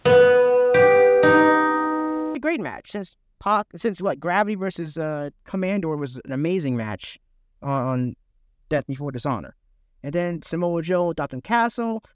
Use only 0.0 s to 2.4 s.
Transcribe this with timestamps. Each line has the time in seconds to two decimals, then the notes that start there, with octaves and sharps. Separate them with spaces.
0.05 B3
0.74 G4
1.23 D#4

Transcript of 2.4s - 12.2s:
a great match since Pac since what Gravity versus uh, Komander was an amazing match on Death Before Dishonor. And then Samoa Joe, Dalton Castle.